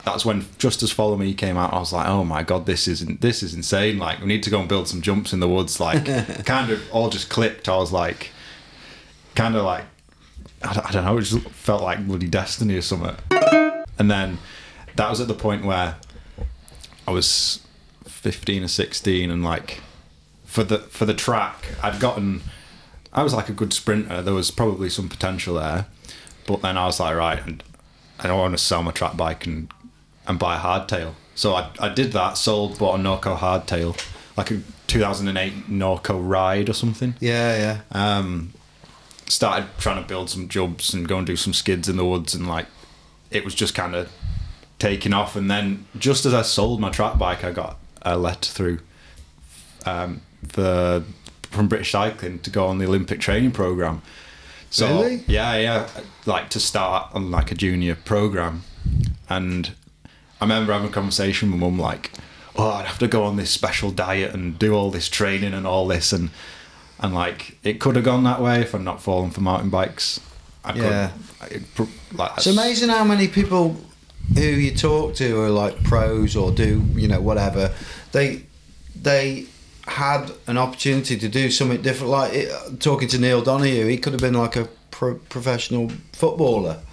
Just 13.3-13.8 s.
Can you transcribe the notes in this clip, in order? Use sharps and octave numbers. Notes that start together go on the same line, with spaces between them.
F#4
F5
D#5
E5
D#4